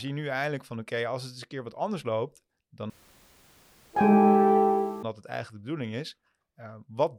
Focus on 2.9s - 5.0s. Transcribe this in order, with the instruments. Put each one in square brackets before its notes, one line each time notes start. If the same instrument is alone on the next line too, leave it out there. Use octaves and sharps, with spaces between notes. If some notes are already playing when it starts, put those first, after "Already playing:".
[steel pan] G#3 G5 G#5 [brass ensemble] E4 G4 A4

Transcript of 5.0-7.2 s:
dat het eigenlijk de bedoeling is. wat